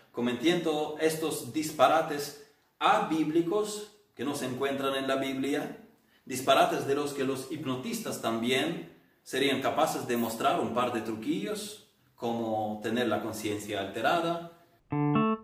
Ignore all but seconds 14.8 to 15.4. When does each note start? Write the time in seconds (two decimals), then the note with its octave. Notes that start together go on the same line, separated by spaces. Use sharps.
14.92 D3
15.15 A3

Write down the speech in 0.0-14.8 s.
cometiendo estos disparates abíblicos que no se encuentran en la Biblia, disparates de los que los hipnotistas también serían capaces de mostrar un par de truquillos, como tener la conciencia alterada,